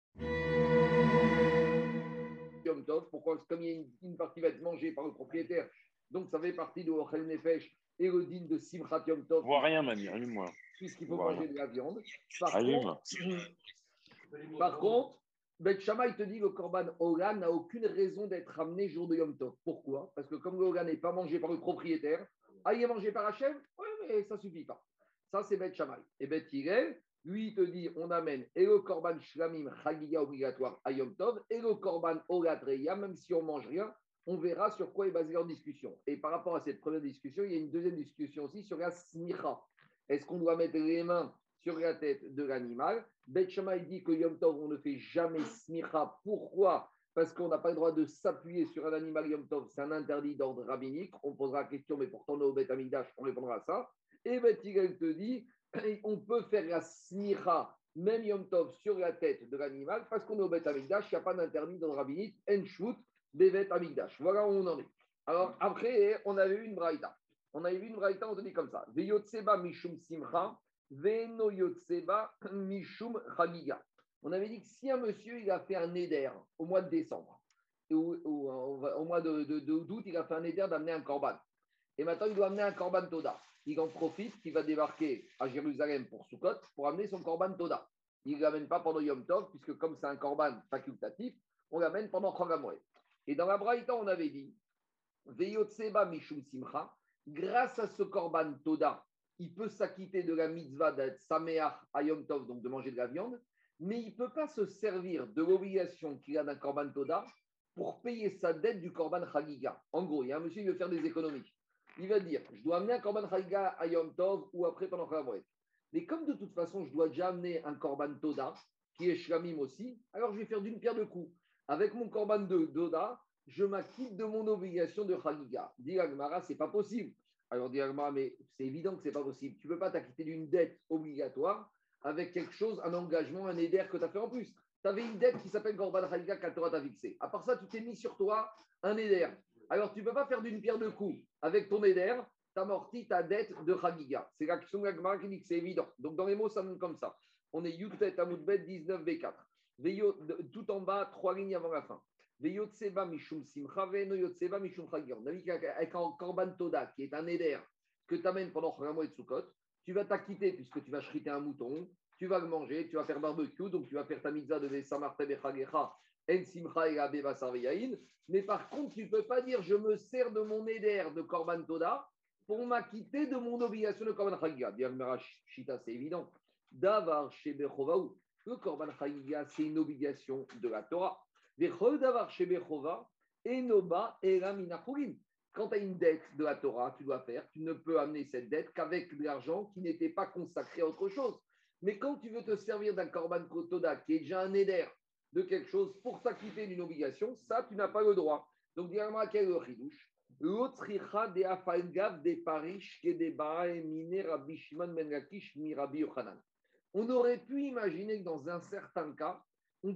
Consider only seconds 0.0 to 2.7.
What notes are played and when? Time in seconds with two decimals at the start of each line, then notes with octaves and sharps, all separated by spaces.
0.18 D#2 E3 A#3 B4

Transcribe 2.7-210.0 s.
Yom Tov. Pourquoi Parce que comme il y a une, une partie va être mangée par le propriétaire, donc ça fait partie de Ochel Nefesh et le din de Simchat Yom Tov, Je vois rien, mamie. Allume-moi. puisqu'il faut manger de la viande. Par Allume. contre, par contre, Bet Shammai te dit que le Korban Ola n'a aucune raison d'être ramené jour de Yom Tov. Pourquoi? Parce que comme le Ola n'est pas mangé par le propriétaire, ah, il est mangé par Hachem? Oui, mais ça ne suffit pas. Ça, c'est Bet Shammai. Et Bet Hillel, lui, il te dit on amène et le Korban Shlamim Chagiga obligatoire à Yom Tov et le Korban Ola Treya, même si on mange rien, on verra sur quoi est basée leur discussion. Et par rapport à cette première discussion, il y a une deuxième discussion aussi sur la smicha. Est-ce qu'on doit mettre les mains sur la tête de l'animal? Bet Shammai dit que Yom Tov, on ne fait jamais smicha. Pourquoi? Parce qu'on n'a pas le droit de s'appuyer sur un animal Yom Tov. C'est un interdit d'ordre rabbinique. On posera la question, mais pourtant, au Bet Amigdash, on répondra à ça. Et Bet te dit on peut faire la smicha, même Yom Tov, sur la tête de l'animal, parce qu'on est au Bet Amigdash, il n'y a pas d'interdit d'ordre rabbinique. Enshvut, Bevet Amigdash. Voilà où on en est. Alors, après, on avait eu une braïta. On avait vu une braïta, on te dit comme ça. Veyotseba mishum simcha, veno yotseba mishum chagiga. On avait dit que si un monsieur, il a fait un éder au mois de décembre, ou, euh, au mois de, d'août, il a fait un éder d'amener un korban. Et maintenant, il doit amener un korban Toda. Il en profite, il va débarquer à Jérusalem pour Sukkot, pour amener son korban Toda. Il ne l'amène pas pendant Yom Tov, puisque comme c'est un korban facultatif, on l'amène pendant Chogamoed. Et dans la Braïta, on avait dit, Veyotseba Mishum Simcha, grâce à ce korban Toda, il peut s'acquitter de la mitzvah d'être Sameach à Yom Tov, donc de manger de la viande, mais il ne peut pas se servir de l'obligation qu'il a d'un korban Toda pour payer sa dette du korban Chagiga. En gros, il y a un monsieur qui veut faire des économies. Il va dire, je dois amener un korban Chagiga à Yom Tov ou après pendant Chagamoed. Mais comme de toute façon, je dois déjà amener un korban Toda, qui est Shlamim aussi, alors je vais faire d'une pierre deux coups. Avec mon korban de Doda, je m'acquitte de mon obligation de Chagiga. Dit Agmara, c'est pas possible. Alors dit Agmara, mais c'est évident que c'est pas possible. Tu ne peux pas t'acquitter d'une dette obligatoire avec quelque chose, un engagement, un éder que tu as fait en plus. Tu avais une dette qui s'appelle Korban Chagiga qu'à Torah t'a fixé. À part ça, tu t'es mis sur toi un éder. Alors tu ne peux pas faire d'une pierre deux coups. Avec ton éder, tu amorti ta dette de Chagiga. C'est l'action de l'Agmara qui dit que c'est évident. Donc dans les mots, ça donne comme ça. On est Yutet Amoudbet 19B4. Veyo- de- Tout en bas, trois lignes avant la fin. Veyotseba mishum simcha, veno yotseba mishum. On a dit qu'avec un korban toda, qui est un éder, que tu amènes pendant Chagamo et Sukkot, tu vas t'acquitter puisque tu vas chriter un mouton, tu vas le manger, tu vas faire barbecue, donc tu vas faire ta mitzvah de Vesamarte Bechagecha, En Simcha et Abeba. Mais par contre, tu ne peux pas dire je me sers de mon éder de korban toda pour m'acquitter de mon obligation de korban chagiga. Bien, Shita, c'est évident. Davar chez Bechovaou. Le korban chagiga, c'est une obligation de la Torah. Davar enoba. Quand tu as une dette de la Torah, tu dois faire, tu ne peux amener cette dette qu'avec de l'argent qui n'était pas consacré à autre chose. Mais quand tu veux te servir d'un korban kotoda qui est déjà un éder de quelque chose pour s'acquitter d'une obligation, ça, tu n'as pas le droit. Donc. On aurait pu imaginer que dans un certain cas, on